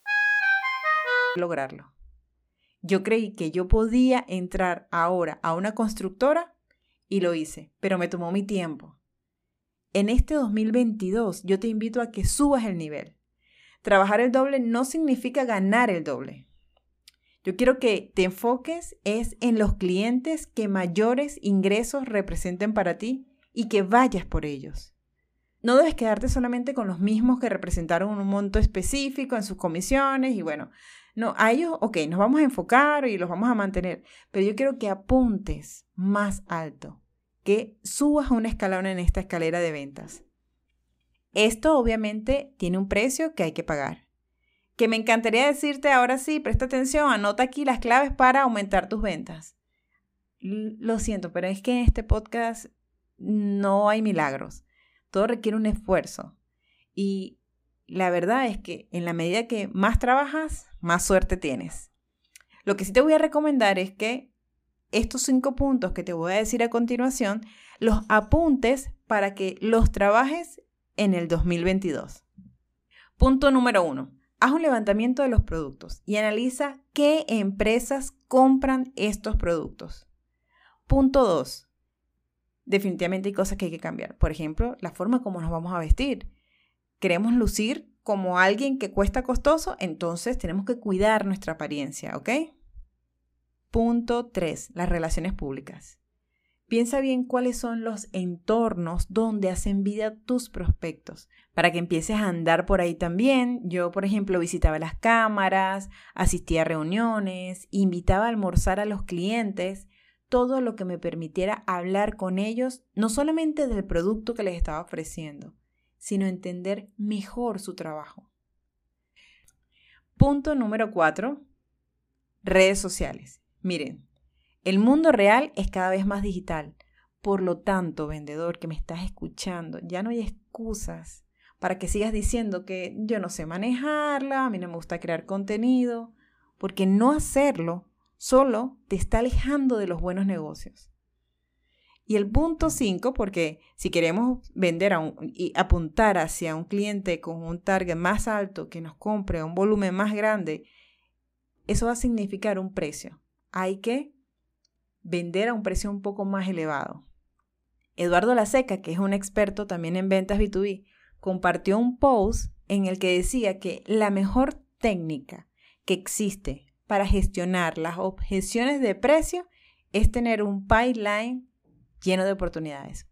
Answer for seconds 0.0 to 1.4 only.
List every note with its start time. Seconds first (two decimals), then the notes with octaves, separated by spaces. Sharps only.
0.07 G#5
0.42 G5
0.63 C6
0.84 D#5
1.06 B4